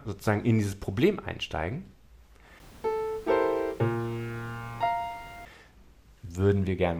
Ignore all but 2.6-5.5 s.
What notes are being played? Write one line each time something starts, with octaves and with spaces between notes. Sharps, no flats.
A4
E4 G4 A4 A#4 C5
A#2
F5 A#5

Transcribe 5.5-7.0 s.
würden wir gerne